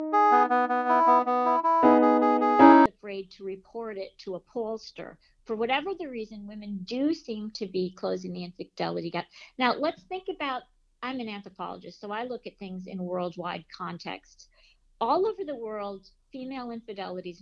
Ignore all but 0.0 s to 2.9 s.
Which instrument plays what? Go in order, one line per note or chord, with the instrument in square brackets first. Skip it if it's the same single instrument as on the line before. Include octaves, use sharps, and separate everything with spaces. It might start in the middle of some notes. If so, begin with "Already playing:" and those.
Already playing: [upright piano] D#4
[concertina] G#4
B3
B3
B3
E4
B3
B3
E4
E4
[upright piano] B3 D#4 [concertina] G#4
[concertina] G#4
G#4
G#4
[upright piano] C#4 E4 [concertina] D#4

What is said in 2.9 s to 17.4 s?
afraid to report it to a pollster. For whatever the reason, women do seem to be closing the infidelity gap. Now, let's think about I'm an anthropologist, so I look at things in worldwide context. All over the world, female infidelity is